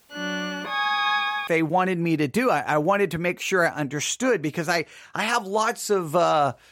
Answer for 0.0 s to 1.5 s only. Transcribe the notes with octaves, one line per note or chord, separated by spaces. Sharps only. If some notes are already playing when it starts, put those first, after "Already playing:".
F#3 D4 F#6
G#5 C#6 D#6 G#6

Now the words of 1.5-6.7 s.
they wanted me to do. I, I wanted to make sure I understood because I I have lots of uh,